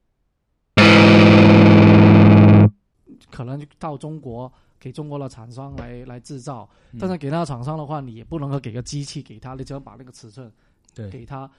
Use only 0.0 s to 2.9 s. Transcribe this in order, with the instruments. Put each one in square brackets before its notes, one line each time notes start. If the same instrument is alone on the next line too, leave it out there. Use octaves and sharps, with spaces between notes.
[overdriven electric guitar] G#2 E3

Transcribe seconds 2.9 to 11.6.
可能到中国给中国的厂商来来制造，嗯但是给那个厂商的话，你也不能够给个机器给他，你只能把那个尺寸对给他。